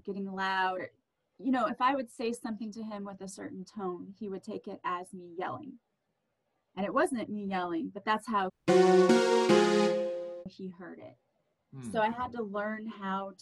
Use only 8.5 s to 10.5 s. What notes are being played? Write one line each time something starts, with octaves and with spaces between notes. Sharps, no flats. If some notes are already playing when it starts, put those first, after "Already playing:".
F3 F#3 F#4
A#3 F#4 A#4
F3 G#3 G#4